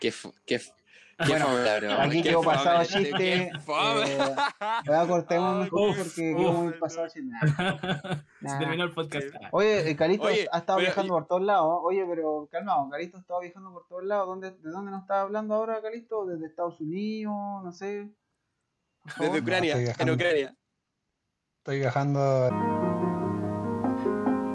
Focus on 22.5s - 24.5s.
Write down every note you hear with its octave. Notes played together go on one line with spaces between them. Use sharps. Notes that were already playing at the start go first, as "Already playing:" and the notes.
Already playing: G#2 F3 D#4
A#3
F3
F3
G#2
G#2
A#3
C4
G#3
C4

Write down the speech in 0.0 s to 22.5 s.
Qué, qué, qué Bueno, fome Aquí quedó pasado qué chiste. fome. eh, voy a cortemos mejor Uf, porque quedó muy pasado chiste. Nah, Se terminó el podcast. Oye, el Calisto Oye, ha estado pero- viajando por todos lados. Oye, pero calmado, Calisto ha estado viajando por todos lados. ¿Dónde, ¿De dónde nos está hablando ahora, Calisto? ¿Desde Estados Unidos? No sé. Desde Ucrania, en. Ucrania. Estoy viajando